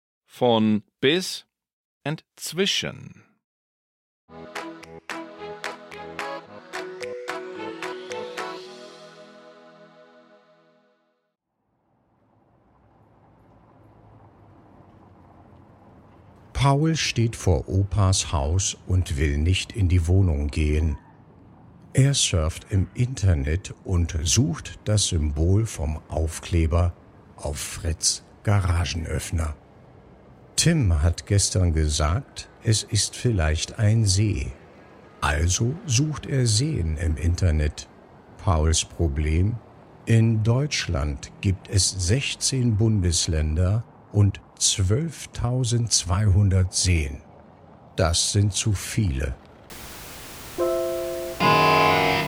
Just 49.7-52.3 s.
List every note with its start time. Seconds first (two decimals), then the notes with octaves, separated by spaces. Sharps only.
50.58 F4 C5 E5
51.41 F#2 A#2 D#3 F#3 G#3 F4 B4